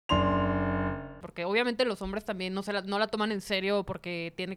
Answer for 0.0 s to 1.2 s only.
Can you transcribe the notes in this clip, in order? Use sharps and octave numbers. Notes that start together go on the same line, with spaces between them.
F#1 D4 C6 F7